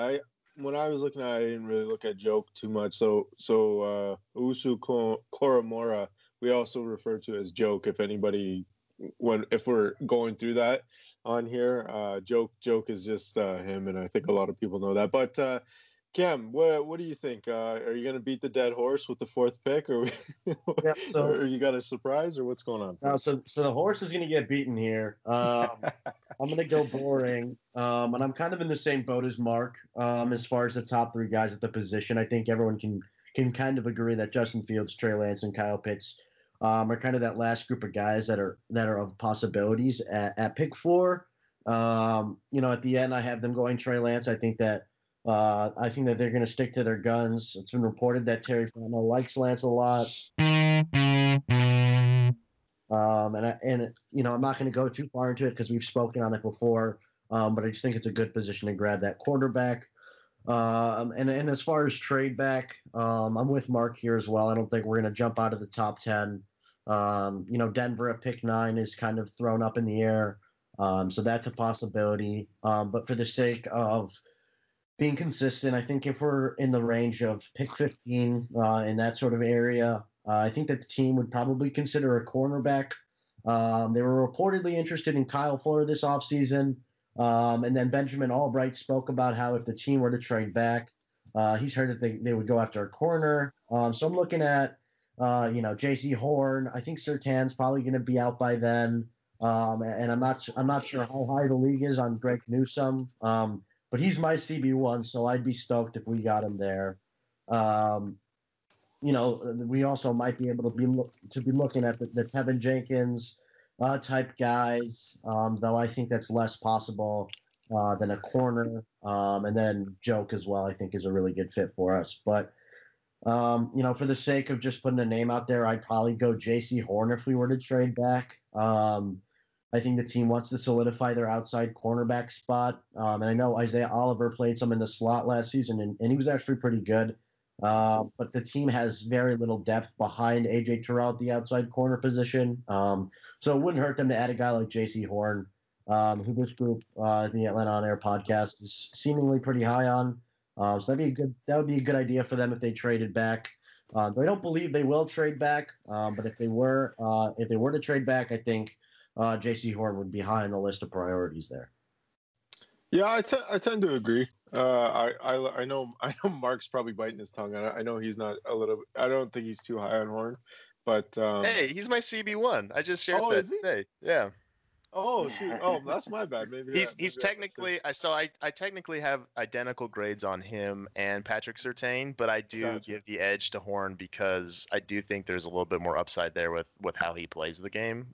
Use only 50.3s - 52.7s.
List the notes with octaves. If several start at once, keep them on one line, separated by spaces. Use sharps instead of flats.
D#3
C#3
B2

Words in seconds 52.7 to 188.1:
um, and I, and you know I'm not going to go too far into it because we've spoken on it before. Um, but I just think it's a good position to grab that quarterback. Um, and and as far as trade back, um, I'm with Mark here as well. I don't think we're going to jump out of the top ten. Um, you know, Denver at pick nine is kind of thrown up in the air, um, so that's a possibility. Um, but for the sake of being consistent, I think if we're in the range of pick 15 uh, in that sort of area, uh, I think that the team would probably consider a cornerback. Um, they were reportedly interested in Kyle Fuller this offseason. Um, and then Benjamin Allbright spoke about how if the team were to trade back, uh, he's heard that they, they would go after a corner. Um, so I'm looking at, uh, you know, Jaycee Horn. I think Surtain's probably going to be out by then. Um, and I'm not I'm not sure how high the league is on Greg Newsome, um, but he's my CB one, so I'd be stoked if we got him there. Um, you know, we also might be able to be look, to be looking at the, the Teven Jenkins, uh, type guys, um, though I think that's less possible uh, than a corner. Um, and then Joke as well, I think, is a really good fit for us. But, um, you know, for the sake of just putting a name out there, I'd probably go Jaycee Horn if we were to trade back. Um, I think the team wants to solidify their outside cornerback spot. Um, and I know Isaiah Oliver played some in the slot last season, and, and he was actually pretty good. Uh, but the team has very little depth behind AJ Terrell at the outside corner position. Um, so it wouldn't hurt them to add a guy like Jaycee Horn, um, who this group, uh, the Atlanta On Air podcast, is seemingly pretty high on. Uh, so that'd be a good. That would be a good idea for them if they traded back. Uh, I don't believe they will trade back, um, but if they were, uh, if they were to trade back, I think uh, Jaycee Horn would be high on the list of priorities there. Yeah, I, t- I tend to agree. Uh, I, I I know I know Mark's probably biting his tongue. I, I know he's not a little. I don't think he's too high on Horn, but um, hey, he's my CB one. I just shared Oh, that is he? today. Yeah, oh shoot, oh that's my bad. Maybe he's that- he's maybe technically. I so I I technically have identical grades on him and Patrick Surtain, but I do Gotcha. give the edge to Horn because I do think there's a little bit more upside there with with how he plays the game.